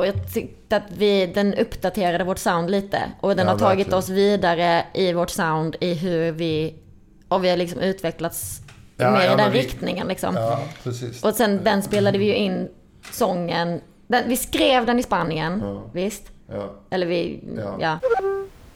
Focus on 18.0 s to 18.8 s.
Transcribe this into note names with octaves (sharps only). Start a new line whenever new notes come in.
C5
A#4
G5
G4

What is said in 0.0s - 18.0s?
Och jag tyckte att vi, den uppdaterade vårt sound lite. Och den Ja, har tagit verkligen. oss vidare i vårt sound i hur vi... Och vi har liksom utvecklats Ja, mer ja, i den vi- riktningen liksom. Ja, precis. Och sen den spelade vi ju in sången. Den, vi skrev den i Spanien, visst? Ja. Eller vi Ja. ja.